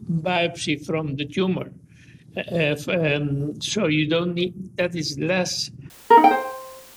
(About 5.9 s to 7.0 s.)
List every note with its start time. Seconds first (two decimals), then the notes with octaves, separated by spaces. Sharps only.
6.10 A#4
6.17 D#4
6.24 G5
6.31 C5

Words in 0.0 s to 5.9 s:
biopsy from the tumor. Uh, um, so you don't need, that is less